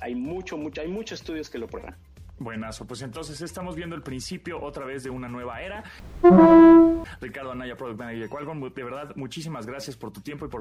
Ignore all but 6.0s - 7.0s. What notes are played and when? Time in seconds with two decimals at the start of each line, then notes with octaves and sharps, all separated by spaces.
6.24 F4
6.31 F#3
6.37 E4